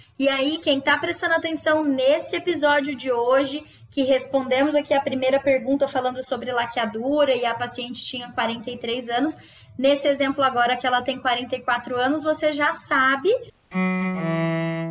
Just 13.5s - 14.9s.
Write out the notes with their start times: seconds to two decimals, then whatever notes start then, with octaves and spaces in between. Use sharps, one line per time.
13.73 F#3
14.17 E3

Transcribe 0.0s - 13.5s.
E aí, quem está prestando atenção nesse episódio de hoje, que respondemos aqui a primeira pergunta falando sobre laqueadura e a paciente tinha 43 anos, nesse exemplo agora que ela tem 44 anos, você já sabe